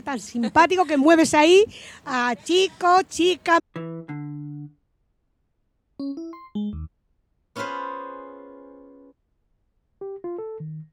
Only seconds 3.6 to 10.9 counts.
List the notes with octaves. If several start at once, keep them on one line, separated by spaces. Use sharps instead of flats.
E3
D3
C#4
E4
C6
G#3
D#2
B3 C#4 F4 G#4 B4 C5
G4
F4
A4
D#3